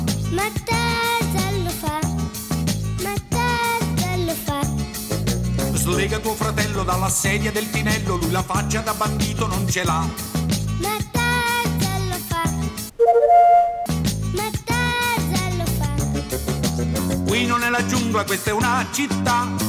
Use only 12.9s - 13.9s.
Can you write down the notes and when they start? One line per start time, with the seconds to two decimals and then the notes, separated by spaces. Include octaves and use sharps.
12.99 A#4
13.07 F5
13.14 A#4
13.21 D5
13.28 F5